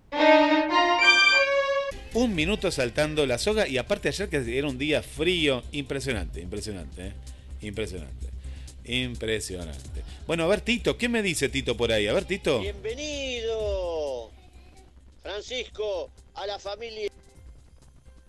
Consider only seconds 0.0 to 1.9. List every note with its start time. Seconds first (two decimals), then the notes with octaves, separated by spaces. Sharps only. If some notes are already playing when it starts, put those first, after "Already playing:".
0.17 D4 D#4
0.70 F4 A#5
1.01 D6 G6 D7
1.36 C#5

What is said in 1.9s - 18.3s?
Un minuto saltando la soga y aparte ayer que era un día frío, impresionante, impresionante, ¿eh? Impresionante. Impresionante. Bueno, a ver Tito, ¿qué me dice Tito por ahí? A ver Tito. Bienvenido, Francisco, a la familia.